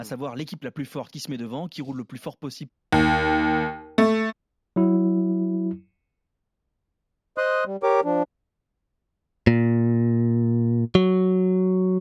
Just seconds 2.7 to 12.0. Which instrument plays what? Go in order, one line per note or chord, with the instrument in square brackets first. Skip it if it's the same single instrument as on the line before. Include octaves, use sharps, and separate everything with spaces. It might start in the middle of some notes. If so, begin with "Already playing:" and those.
[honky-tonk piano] D#2
A3
[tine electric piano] F#3 E4
[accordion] C5 D#5 C6 D#6 F#6
G3
G4 A#4 C#5 D6
F3 D4
[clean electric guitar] A#2
F#3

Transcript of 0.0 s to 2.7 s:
savoir l'équipe la plus forte qui se met devant, qui roule le plus fort possible